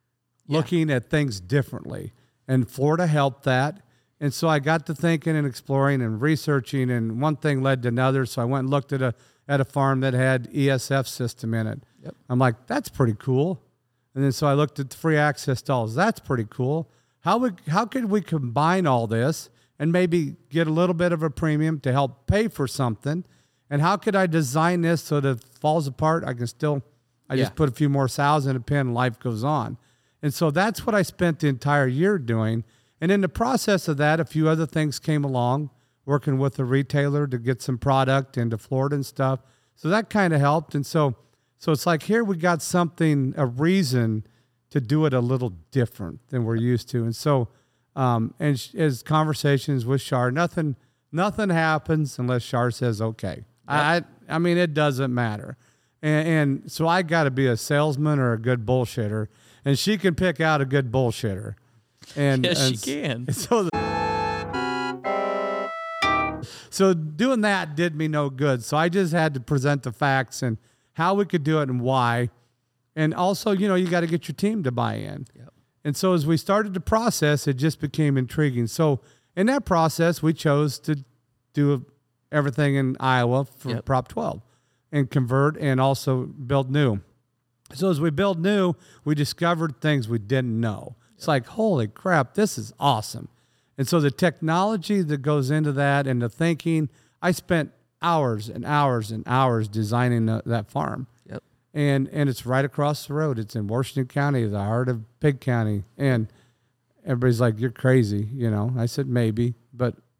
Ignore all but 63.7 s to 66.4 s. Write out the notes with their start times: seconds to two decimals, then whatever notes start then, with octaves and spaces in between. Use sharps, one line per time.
63.73 G1 D2 E3 A4 G#5 A5
64.53 C3 F#4 G#5 B5 F6
65.04 G3 G#3 C4 E5 C7
66.02 D1 F#2 D#4 G4